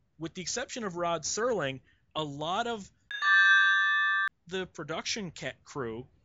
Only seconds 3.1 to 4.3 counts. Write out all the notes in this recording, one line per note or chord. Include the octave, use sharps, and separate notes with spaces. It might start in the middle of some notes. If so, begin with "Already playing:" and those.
G#6
D6 G6 A6
G6
G6
G#6